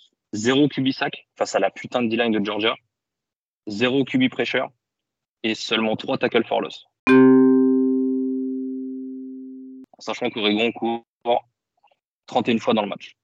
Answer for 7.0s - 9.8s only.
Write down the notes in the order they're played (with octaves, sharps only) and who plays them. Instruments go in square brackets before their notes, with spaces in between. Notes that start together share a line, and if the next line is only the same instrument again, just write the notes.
[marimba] C4 G4